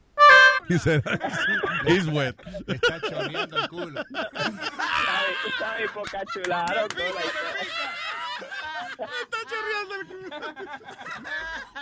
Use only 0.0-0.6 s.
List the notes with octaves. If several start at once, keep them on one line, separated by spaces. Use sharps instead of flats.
D5
C5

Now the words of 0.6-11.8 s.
He said, he's wet. Está chorreando el culo. sorry, sorry, Boca Chula. I don't go like that. Está chorreando el